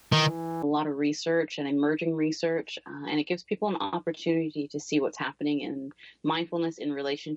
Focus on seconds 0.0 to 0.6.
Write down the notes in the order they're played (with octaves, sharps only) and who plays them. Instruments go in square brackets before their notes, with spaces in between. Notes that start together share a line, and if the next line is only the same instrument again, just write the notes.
[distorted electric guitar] D#3 [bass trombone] E3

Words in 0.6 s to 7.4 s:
lot of research and emerging research, uh, and it gives people an opportunity to see what's happening in mindfulness in relation